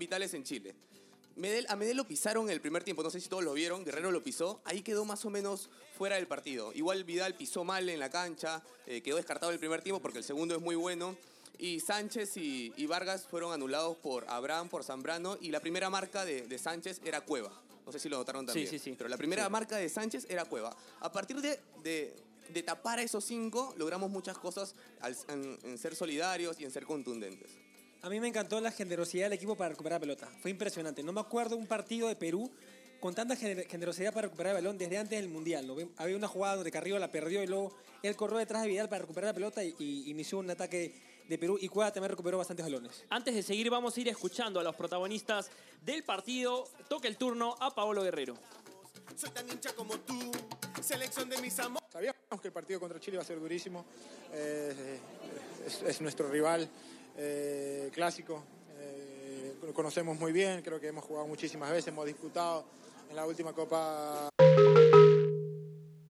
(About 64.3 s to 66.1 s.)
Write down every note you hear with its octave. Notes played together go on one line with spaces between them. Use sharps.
D#3 C5
G#4
D#3
A#4
D#3 G#4